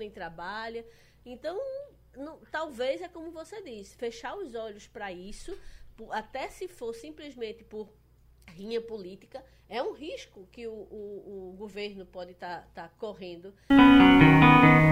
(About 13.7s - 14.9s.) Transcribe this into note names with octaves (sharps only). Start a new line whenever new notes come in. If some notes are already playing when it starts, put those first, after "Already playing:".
Already playing: C#4
B3
F#3
D#3
B3
D#3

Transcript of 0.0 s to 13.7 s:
nem trabalha. Então, não, talvez é como você disse, fechar os olhos para isso, até se for simplesmente por rinha política, é um risco que o, o, o governo pode estar tá, tá correndo